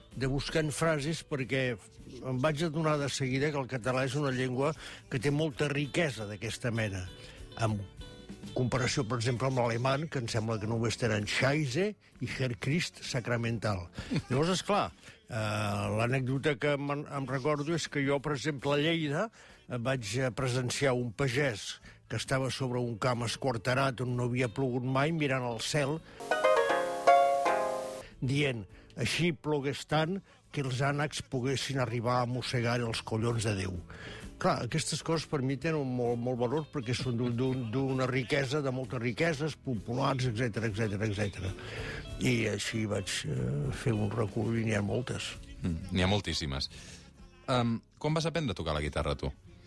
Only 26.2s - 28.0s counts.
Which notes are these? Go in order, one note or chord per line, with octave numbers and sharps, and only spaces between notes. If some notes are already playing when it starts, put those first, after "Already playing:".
Already playing: C#3 F#3 A#3
D#5 F#5
C5 D#5
A#4 C#5
C#3 F3 G#3
C#5 F5
C3 F3 G#3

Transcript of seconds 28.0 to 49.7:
dient així plogués tant que els ànecs poguessin arribar a mossegar els collons de Déu. Clar, aquestes coses per mi tenen molt, molt valor perquè són d'un- d'un- d'una riquesa, de moltes riqueses, populars, etc etc etc. I així vaig eh, fer un recull i n'hi ha moltes. Mm, N'hi ha moltíssimes. Um, quan vas aprendre a tocar la guitarra, tu?